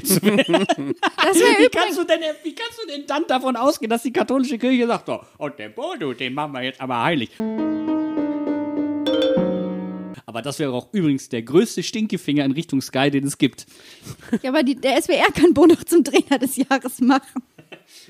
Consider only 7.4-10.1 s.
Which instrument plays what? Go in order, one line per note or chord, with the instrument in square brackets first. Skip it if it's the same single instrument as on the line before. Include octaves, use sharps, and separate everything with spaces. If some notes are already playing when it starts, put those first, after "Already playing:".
Already playing: [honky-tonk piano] A3
D#4
D#4
D4
D4
D4
[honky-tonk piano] D#4 [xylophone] C5
[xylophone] A#4
C5
[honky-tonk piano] F#3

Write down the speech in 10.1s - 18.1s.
Aber das wäre auch übrigens der größte Stinkefinger in Richtung Sky, den es gibt. Ja, aber die, der SWR kann Bo noch zum Trainer des Jahres machen.